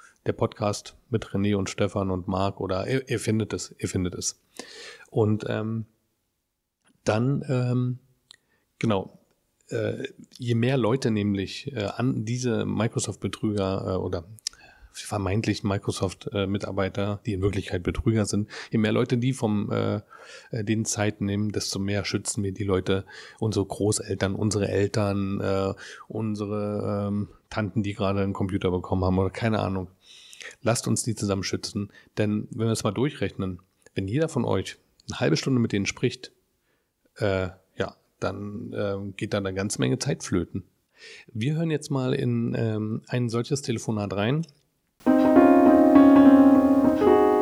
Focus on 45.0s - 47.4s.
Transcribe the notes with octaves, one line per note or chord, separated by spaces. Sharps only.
C4 D#4
D#4
C#4 F4
C4 D#4
C#4
C#4
C4
C#4
C4 D#4
G#4
D#4 F#4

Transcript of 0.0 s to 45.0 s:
der Podcast mit René und Stefan und Marc oder ihr, ihr findet es, ihr findet es. Und ähm, dann, ähm, genau, äh, je mehr Leute nämlich äh, an diese Microsoft-Betrüger äh, oder vermeintlich Microsoft-Mitarbeiter, die in Wirklichkeit Betrüger sind. Je mehr Leute die vom äh, äh, den Zeit nehmen, desto mehr schützen wir die Leute, unsere Großeltern, unsere Eltern, äh, unsere ähm, Tanten, die gerade einen Computer bekommen haben oder keine Ahnung. Lasst uns die zusammen schützen, denn wenn wir es mal durchrechnen, wenn jeder von euch eine halbe Stunde mit denen spricht, äh, ja, dann äh, geht da eine ganze Menge Zeit flöten. Wir hören jetzt mal in ähm, ein solches Telefonat rein.